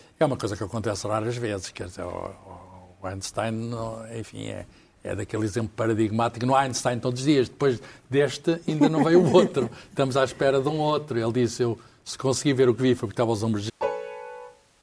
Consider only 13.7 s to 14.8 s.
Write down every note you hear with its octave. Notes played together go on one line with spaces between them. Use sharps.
A4 B4 C#5 G#5 A5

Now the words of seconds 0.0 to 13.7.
é uma coisa que acontece raras vezes. Quer dizer, o, o Einstein, enfim, é, é daquele exemplo paradigmático. Há Einstein todos os dias. Depois deste, ainda não veio o outro. Estamos à espera de um outro. Ele disse: Eu, se consegui ver o que vi, foi porque estava aos ombros de